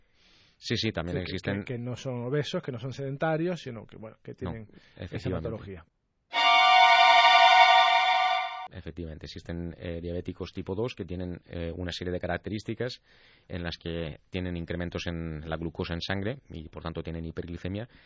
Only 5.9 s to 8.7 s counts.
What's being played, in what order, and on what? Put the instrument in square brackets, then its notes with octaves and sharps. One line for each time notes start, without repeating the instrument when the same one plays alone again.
[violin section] F5 F#5 A#5 C6 D6